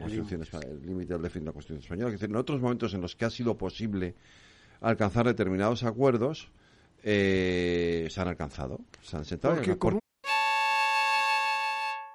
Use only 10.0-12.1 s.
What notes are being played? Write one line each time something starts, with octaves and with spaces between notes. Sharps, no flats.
C#5 A5